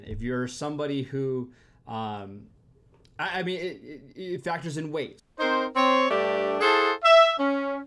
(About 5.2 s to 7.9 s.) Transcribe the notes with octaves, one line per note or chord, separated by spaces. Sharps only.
C4 D#4 A#4 C5
C4 C#5 C6
G2 A3 D4 G4
E4 G#4 A4 C5 F#5 A5
E5
C#4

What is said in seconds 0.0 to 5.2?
If you're somebody who um, I, mean, it, it, it, factors in weight.